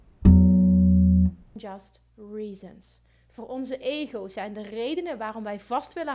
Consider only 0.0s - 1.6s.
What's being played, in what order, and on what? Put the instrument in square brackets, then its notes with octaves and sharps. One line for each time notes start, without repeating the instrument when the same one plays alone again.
[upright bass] E2 F#3